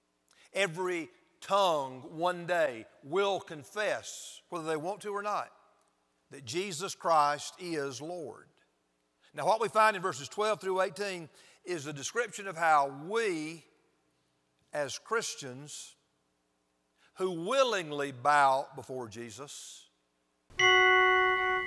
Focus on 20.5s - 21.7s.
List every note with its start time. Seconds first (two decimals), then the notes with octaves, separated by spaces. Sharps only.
20.59 F#4 B6 C7 F#7
21.35 F#4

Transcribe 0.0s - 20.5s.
Every tongue one day will confess, whether they want to or not, that Jesus Christ is Lord. Now, what we find in verses 12 through 18 is a description of how we as Christians who willingly bow before Jesus,